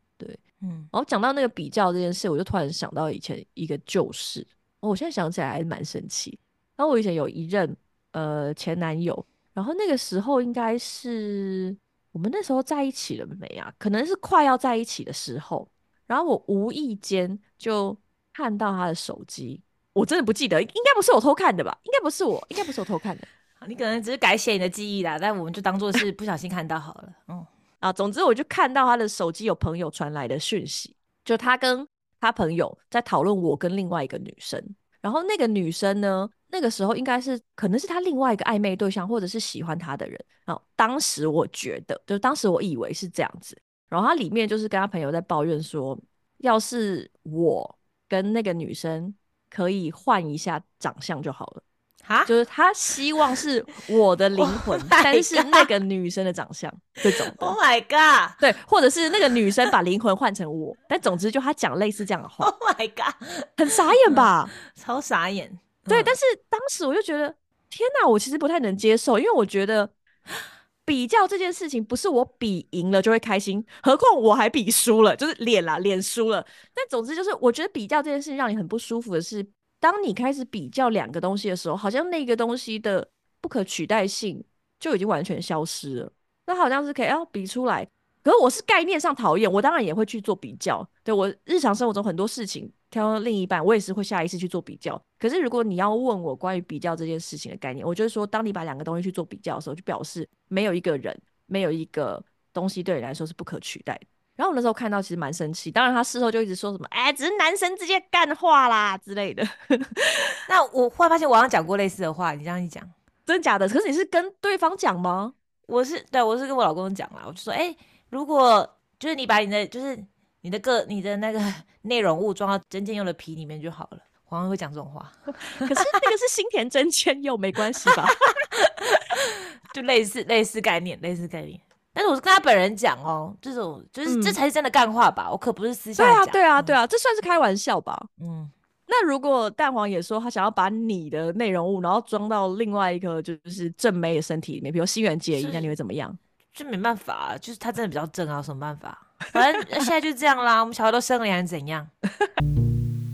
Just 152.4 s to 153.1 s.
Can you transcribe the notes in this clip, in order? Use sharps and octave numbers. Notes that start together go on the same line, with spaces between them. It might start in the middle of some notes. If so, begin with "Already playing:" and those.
Already playing: A#1 D3
A#2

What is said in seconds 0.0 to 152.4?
对嗯，然后讲到那个比较这件事，我就突然想到以前一个旧事，哦我现在想起来还蛮生气。然后我以前有一任呃前男友，然后那个时候应该是我们那时候在一起了没啊？可能是快要在一起的时候，然后我无意间就看到他的手机，我真的不记得，应该不是我偷看的吧？应该不是我，应该不是我偷看的。你可能只是改写你的记忆啦，但我们就当做是不小心看到好了。嗯，啊，总之我就看到他的手机有朋友传来的讯息，就他跟他朋友在讨论我跟另外一个女生，然后那个女生呢，那个时候应该是可能是他另外一个暧昧对象，或者是喜欢他的人。然后当时我觉得，就当时我以为是这样子，然后他里面就是跟他朋友在抱怨说，要是我跟那个女生可以换一下长相就好了。哈，就是他希望是我的灵魂 Oh 但是那个女生的长相这种的 Oh my god！对，或者是那个女生把灵魂换成我，但总之就他讲类似这样的话，Oh my god！很傻眼吧？超傻眼。对，嗯但是当时我就觉得，天哪，我其实不太能接受，因为我觉得比较这件事情不是我比赢了就会开心，何况我还比输了，就是脸啦，脸输了。但总之就是，我觉得比较这件事情让你很不舒服的是，当你开始比较两个东西的时候，好像那个东西的不可取代性就已经完全消失了。那好像是可以要比出来，可是我是概念上讨厌，我当然也会去做比较。对我日常生活中很多事情，挑另一半，我也是会下意识去做比较。可是如果你要问我关于比较这件事情的概念，我就是说，当你把两个东西去做比较的时候，就表示没有一个人，没有一个东西对你来说是不可取代。然后我那时候看到其实蛮生气，当然他事后就一直说什么，哎，只是男生直接干话啦之类的，那我忽然发现我好像讲过类似的话，你这样一讲，真的假的？可是你是跟对方讲吗？我是对我是跟我老公讲啦，我就说，哎、如果就是你把你的就是你的个你的那个内容物装到真剑佑的皮里面就好了。我好像会讲这种话， 可是那个是新田真千佑，没关系吧？就类似类似概念，类似概念。但是我是跟他本人讲哦，这种就是、这嗯才是真的干话吧，我可不是私下对啊，讲。对啊，对啊，这算是开玩笑吧？嗯，那如果蛋黄也说他想要把你的内容物，然后装到另外一个就是正妹的身体里面，比如新垣结衣，是那你会怎么样？就没办法、啊，就是他真的比较正啊，有什么办法？反正现在就这样啦，我们小孩都生了，还是怎样？